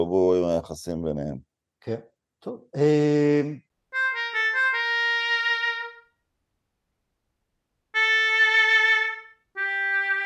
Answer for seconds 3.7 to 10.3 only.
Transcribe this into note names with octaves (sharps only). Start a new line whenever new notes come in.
C5
A#4
A4
C5
A#4
A4
G4